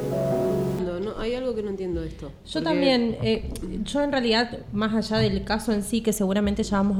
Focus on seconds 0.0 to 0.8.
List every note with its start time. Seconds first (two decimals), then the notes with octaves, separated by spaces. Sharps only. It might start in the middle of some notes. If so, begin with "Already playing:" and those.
Already playing: C#2 B2 F#3 G#4 B4
0.11 C#5 E5
0.31 C#2 B2 F#3
0.50 G#4